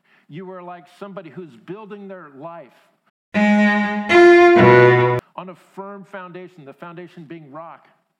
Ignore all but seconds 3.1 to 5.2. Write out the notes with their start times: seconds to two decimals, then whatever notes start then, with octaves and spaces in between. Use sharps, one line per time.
3.34 G#3
4.09 F4
4.56 B2